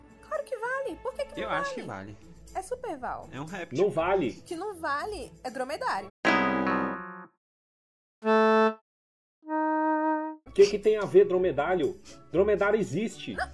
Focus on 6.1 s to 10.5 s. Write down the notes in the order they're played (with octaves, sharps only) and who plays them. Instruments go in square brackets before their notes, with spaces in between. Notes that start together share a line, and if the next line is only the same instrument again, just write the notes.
[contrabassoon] C2 [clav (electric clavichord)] G#3 E4 [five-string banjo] B3 C#4 D#4
[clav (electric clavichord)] F3 F#3
[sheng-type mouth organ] A3
[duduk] D#4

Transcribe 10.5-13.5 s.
O que, que tem a ver dromedário? Dromedário existe.